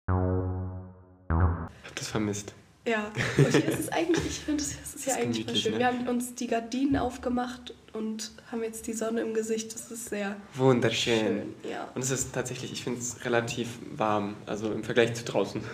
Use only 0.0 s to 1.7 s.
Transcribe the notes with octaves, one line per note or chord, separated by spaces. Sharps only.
F#2
E2
F#2